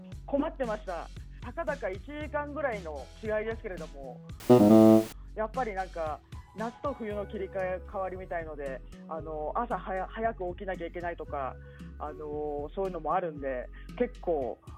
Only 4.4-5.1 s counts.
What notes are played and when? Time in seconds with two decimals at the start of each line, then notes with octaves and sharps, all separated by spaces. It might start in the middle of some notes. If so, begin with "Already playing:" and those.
4.49 B2
4.59 G#2
4.69 A2